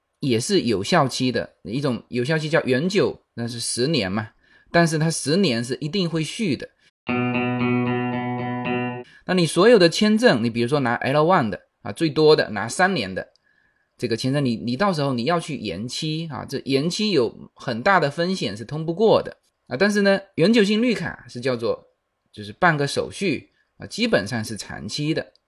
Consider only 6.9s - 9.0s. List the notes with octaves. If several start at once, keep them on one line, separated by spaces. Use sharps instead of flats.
B2
B2
B2
B2
B2
B2
B2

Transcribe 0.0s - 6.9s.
也是有效期的一种有效期叫永久，那是十年嘛，但是它十年是一定会续的。